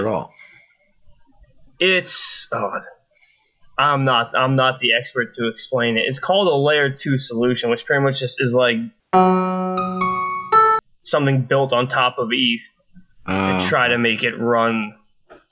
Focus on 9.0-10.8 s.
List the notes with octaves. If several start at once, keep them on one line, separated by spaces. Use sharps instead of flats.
F#3
D#6
C#6
A4